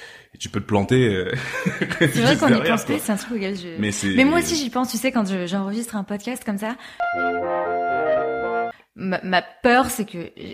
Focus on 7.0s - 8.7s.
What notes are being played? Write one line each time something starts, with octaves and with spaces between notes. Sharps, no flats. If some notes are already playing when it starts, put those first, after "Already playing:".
Already playing: F5
F2
F3 C4 D#4
F2 F5
C3
D#3
D#5
C2 F5
A#2 F3 A#3 F4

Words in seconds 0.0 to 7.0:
et tu peux te planter. euh, C'est vrai qu'on y pense plus, c'est un truc auquel je... Mais moi aussi, j'y pense. Tu sais, quand je- j'enregistre un podcast comme ça,